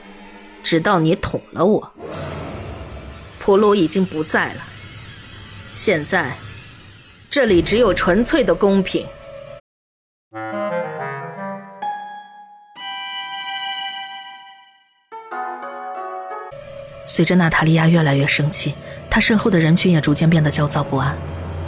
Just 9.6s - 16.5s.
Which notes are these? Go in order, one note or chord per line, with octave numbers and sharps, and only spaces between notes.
A2
G#3
F3
D#3
C#3
E3
G3
G#5
G5 B5
A4
G#3 B3 F4
C#5 F#5
F#4 E5
G#4 A4 C#6